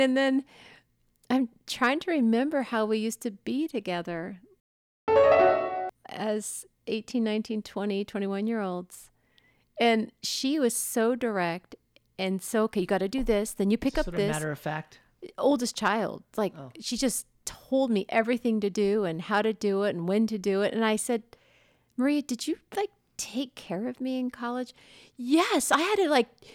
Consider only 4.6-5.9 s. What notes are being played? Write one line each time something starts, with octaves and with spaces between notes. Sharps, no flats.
A4
C#5
D#5
E5
F#4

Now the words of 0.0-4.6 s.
And then I'm trying to remember how we used to be together